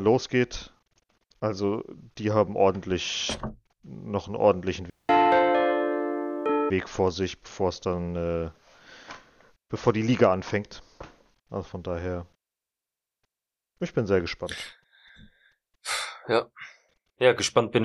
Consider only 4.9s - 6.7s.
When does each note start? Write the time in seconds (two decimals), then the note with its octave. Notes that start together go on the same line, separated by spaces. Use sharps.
5.09 D4 F4 A4 F5 A5
5.32 C5 F5
5.55 D5
6.46 D4 A4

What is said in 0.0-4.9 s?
losgeht. Also die haben ordentlich noch einen ordentlichen